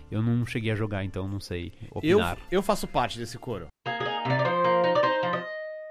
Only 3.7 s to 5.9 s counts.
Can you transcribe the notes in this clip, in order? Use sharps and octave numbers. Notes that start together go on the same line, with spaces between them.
A#3 G#4
G#4
D#4
C3 D5
D5
F3 C5
A#3
D#4
D5
D#4 C5
F3
D#5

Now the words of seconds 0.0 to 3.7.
Eu não cheguei a jogar, então não sei Eu, opinar. eu faço parte desse coro.